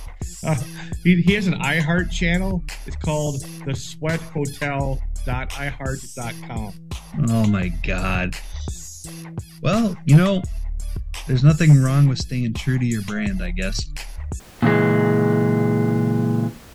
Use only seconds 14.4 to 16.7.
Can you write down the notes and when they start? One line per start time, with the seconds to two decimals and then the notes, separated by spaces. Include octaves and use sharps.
14.62 A#2 C#3 E3 G#3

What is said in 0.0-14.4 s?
Uh, he, he has an iHeart channel. It's called the Sweat Hotel.iHeart.com. Oh my god. Well, you know, there's nothing wrong with staying true to your brand, I guess.